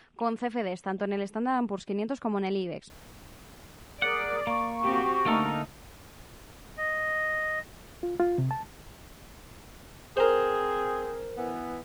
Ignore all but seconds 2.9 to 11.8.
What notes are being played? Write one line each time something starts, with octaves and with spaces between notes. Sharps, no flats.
G#4 A#4 D5 F#5
A#3 C#6
C4 F#4 G4
D3 A3 A#3 D#4 A4 A#4
D#5
F4
F4
C3
A5
C4 G#4 A#4 C5
E3 B3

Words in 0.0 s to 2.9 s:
con CFDs, tanto en el Standard Poor's 500 como en el IBEX.